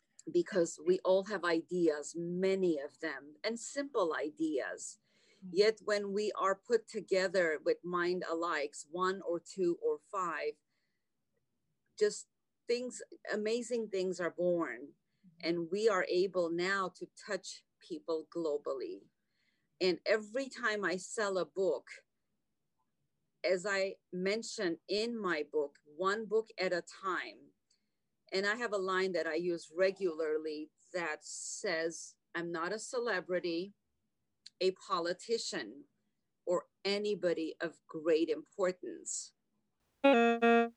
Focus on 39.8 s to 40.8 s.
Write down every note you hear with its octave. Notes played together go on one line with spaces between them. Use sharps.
C#4
A#3
A#3